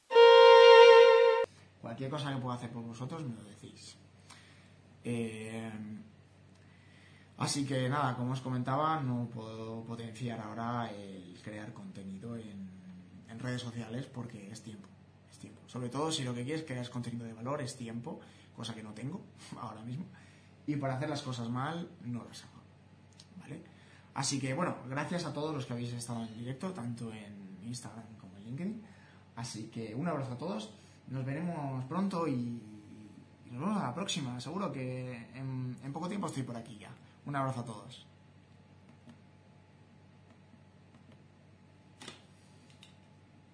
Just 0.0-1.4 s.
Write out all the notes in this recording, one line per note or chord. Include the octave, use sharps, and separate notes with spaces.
A#4 C5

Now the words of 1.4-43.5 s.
cualquier cosa que pueda hacer por vosotros me lo decís. Eh, así que nada, como os comentaba, no puedo potenciar ahora el crear contenido en, en, redes sociales porque es tiempo, es tiempo. Sobre todo si lo que quieres crear contenido de valor, es tiempo, cosa que no tengo ahora mismo. Y para hacer las cosas mal, no las hago. ¿Vale? Así que bueno, gracias a todos los que habéis estado en directo, tanto en Instagram como en LinkedIn. Así que un abrazo a todos nos veremos pronto y, nos vemos a la próxima. Seguro que en, poco tiempo estoy por aquí ya. Un abrazo a todos.